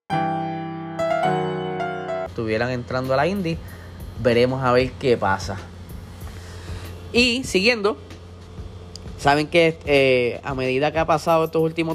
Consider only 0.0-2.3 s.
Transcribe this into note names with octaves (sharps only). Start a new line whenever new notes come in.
G2 E3 G5
E5
F5
F#2 D#3 F#3 F#5
F5
E5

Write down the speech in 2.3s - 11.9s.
estuvieran entrando a la Indy. Veremos a ver qué pasa. Y siguiendo, Saben que eh, a medida que ha pasado estos últimos